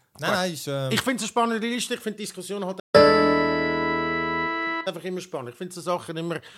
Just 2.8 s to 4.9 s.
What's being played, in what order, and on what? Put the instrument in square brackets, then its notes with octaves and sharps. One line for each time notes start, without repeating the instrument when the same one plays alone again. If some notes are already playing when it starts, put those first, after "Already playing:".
[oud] E2 G#3 D4 [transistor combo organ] E4 B5 [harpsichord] A4 [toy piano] D5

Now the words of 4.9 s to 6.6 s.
einfach immer spannend. Ich finde so Sachen immer,